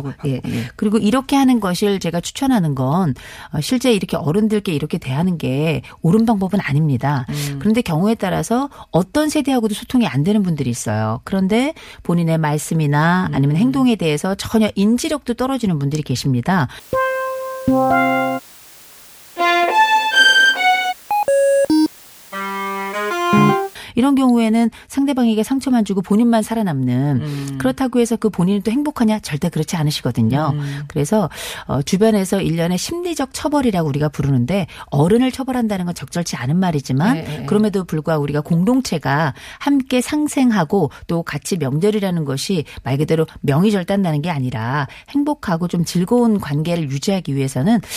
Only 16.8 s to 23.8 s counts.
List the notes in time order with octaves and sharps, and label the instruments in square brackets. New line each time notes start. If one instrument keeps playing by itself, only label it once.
[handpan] C5
C4
F5
[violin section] F4
A5
G6
F#5
[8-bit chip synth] G#5
C#5
D#4
[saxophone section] G3
G#3
F4
[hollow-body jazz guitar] D3 G#3
G4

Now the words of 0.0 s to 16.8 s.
아. 예. 예. 그리고 이렇게 하는 것을 제가 추천하는 건 어, 실제 이렇게 어른들께 이렇게 대하는 게 옳은 방법은 아닙니다. 음. 그런데 경우에 따라서 어떤 세대하고도 소통이 안 되는 분들이 있어요. 그런데 본인의 말씀이나 음. 아니면 행동에 대해서 전혀 인지력도 떨어지는 분들이 계십니다.